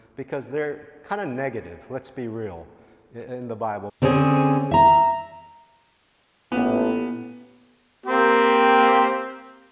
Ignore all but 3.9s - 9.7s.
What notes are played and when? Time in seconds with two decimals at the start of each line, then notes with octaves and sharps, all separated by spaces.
4.02 D3 C4 C#4 G4 G#4
4.71 E5 A#5
6.52 A1 A#2 B3
8.06 A#3 C4 G4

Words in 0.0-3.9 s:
because they're kind of negative, let's be real, in the Bible.